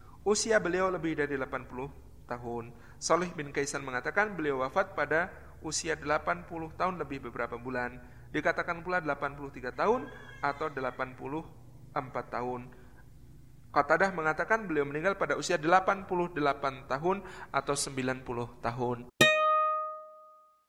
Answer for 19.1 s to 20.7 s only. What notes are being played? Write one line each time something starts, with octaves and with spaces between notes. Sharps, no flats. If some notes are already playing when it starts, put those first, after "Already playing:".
D#5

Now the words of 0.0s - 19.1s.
Usia beliau lebih dari 80 tahun. Salih bin Kaisan mengatakan beliau wafat pada usia 80 tahun lebih beberapa bulan. Dikatakan pula 83 tahun atau 84 tahun. Qatadah mengatakan beliau meninggal pada usia 88 tahun atau 90 tahun.